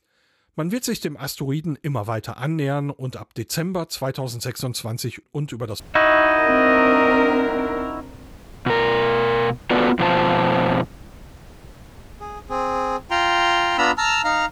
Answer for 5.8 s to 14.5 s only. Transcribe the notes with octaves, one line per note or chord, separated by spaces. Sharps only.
D#4 E4 F#4 D#5
C4 D4 A#4
B2 A#4
B3 F4 F#4 A4 B4 D5
F2 B2 F4 C5 A5
G#4
C4 G#4
F4 G5 A#5 C6
B3 D4 F4 A#5 B5 E6
A5 A#5 E6 F6
D#4 F5 A#5 F6